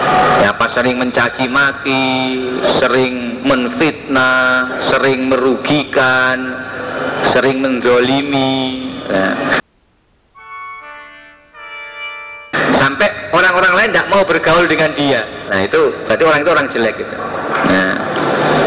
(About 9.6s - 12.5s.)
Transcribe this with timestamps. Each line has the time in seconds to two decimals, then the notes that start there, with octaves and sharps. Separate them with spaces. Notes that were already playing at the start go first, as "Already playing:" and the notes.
10.36 A4 F#5 C#6
10.81 A3 D4
11.54 D#4 E4 A4 A#4 D5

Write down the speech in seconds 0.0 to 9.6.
ya apa sering mencaci maki sering menfitnah sering merugikan sering mendolimi ya.